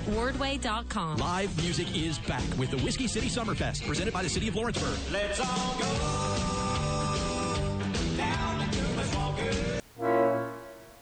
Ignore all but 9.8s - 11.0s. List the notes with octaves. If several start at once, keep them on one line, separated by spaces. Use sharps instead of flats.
A#2 A#3 C#4 E4